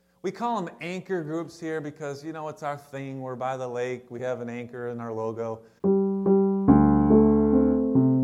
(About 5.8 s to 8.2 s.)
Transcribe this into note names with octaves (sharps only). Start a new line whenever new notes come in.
G3
G3
D2
A3
C4
C3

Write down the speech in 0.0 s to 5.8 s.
We call them anchor groups here because, you know, it's our thing. We're by the lake, we have an anchor in our logo.